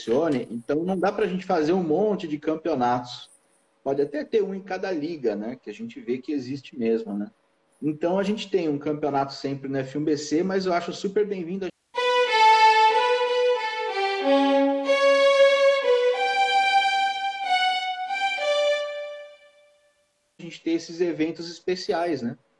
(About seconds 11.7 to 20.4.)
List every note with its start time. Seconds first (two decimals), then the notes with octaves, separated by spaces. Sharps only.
11.98 B4
12.30 A4
12.94 B4
13.27 B4
13.59 A4
13.92 G4
14.24 C#4
14.89 C#5
15.85 B4
16.18 G5
17.46 F#5
18.11 G5
18.43 D5